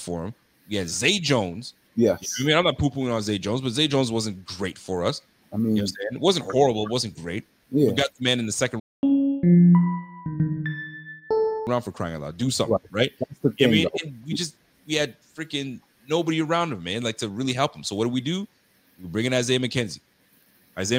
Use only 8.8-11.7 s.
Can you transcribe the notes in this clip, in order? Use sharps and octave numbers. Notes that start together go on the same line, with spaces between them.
C#4
F3
B5
D#3
D#3
A6
A4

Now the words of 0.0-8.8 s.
for him. We had Zay Jones. Yes. I mean, I'm not poo-pooing on Zay Jones, but Zay Jones wasn't great for us. I You mean, know I'm saying? It wasn't horrible. It wasn't great. yeah. We got the man in the second